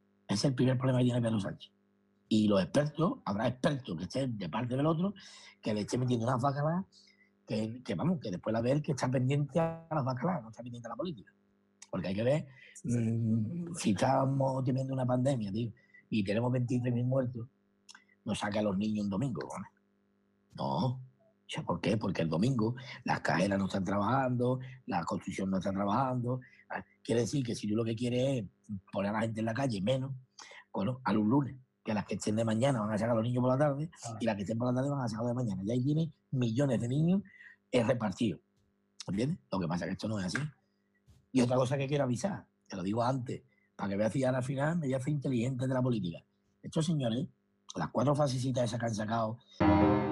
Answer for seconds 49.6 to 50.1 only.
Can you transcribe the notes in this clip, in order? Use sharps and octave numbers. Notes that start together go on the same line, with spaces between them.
F2 G#2
G#2 C3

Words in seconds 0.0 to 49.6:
Ese es el primer problema que tiene Pedro Sánchez. Y los expertos, habrá expertos que estén de parte del otro, que le estén metiendo unas vacas que, que vamos, que después la ver que está pendiente a las vacas no está pendiente a la política. Porque hay que ver, mm, si estamos teniendo una pandemia, tío, y tenemos 23.000 muertos, nos saca a los niños un domingo. No. ¿Por qué? Porque el domingo las cajeras no están trabajando, la construcción no está trabajando. Ah, quiere decir que si tú lo que quieres es poner a la gente en la calle menos, bueno, a los lunes, que las que estén de mañana van a sacar a los niños por la tarde ah. y las que estén por la tarde van a sacar de mañana. Y ahí tiene millones de niños repartidos. ¿Entiendes? Lo que pasa es que esto no es así. Y otra cosa que quiero avisar, te lo digo antes, para que veas si al final me hacer inteligente de la política. Estos señores, las cuatro fasecitas esas que han sacado,